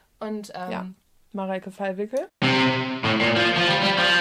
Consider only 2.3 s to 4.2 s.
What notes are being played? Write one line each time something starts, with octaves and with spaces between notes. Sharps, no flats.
C3
A2
A#2
F3
F3
G3
G3
F3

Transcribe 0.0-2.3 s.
Und ähm, ja. Mareike Fallwickel.